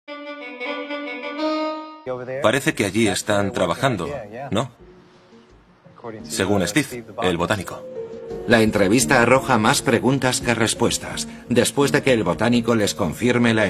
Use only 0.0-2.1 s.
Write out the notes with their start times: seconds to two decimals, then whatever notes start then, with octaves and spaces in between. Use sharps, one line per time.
0.08 D4
0.25 D4
0.41 B3
0.60 B3
0.66 D4
0.90 D4
1.06 B3
1.23 D4
1.38 D#4